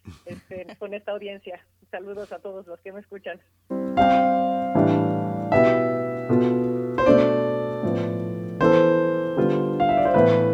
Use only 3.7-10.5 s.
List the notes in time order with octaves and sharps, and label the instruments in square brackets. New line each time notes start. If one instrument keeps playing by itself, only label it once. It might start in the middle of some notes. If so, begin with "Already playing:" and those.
Already playing: [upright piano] G3 C4 E4
[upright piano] G3 C4 G4 [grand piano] F5
[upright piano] A2 E3 G3 D4
[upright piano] B2 B3 E4 G4 [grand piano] E5
[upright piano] B2 B3 F4 A4
[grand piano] C5
[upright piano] B2 A3 D4 [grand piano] D5
[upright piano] A2 F3 B3
[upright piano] E3 B3 E4 A4 [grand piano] C5
[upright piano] D3 G3 B3 F4
[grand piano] F5
E5
D5
C5
[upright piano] A2 E3 B3 [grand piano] B4